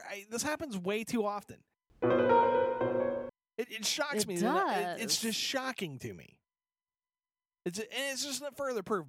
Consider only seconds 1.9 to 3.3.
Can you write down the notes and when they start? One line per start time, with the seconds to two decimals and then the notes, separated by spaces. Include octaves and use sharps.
2.02 B2 B4
2.10 C5
2.19 B4
2.29 A#4
2.43 C5
2.55 B4
2.81 B2 C5
3.00 C#5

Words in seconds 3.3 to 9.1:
It, it shocks It me. that- it- it's just shocking to me. It's and it's just a further proof.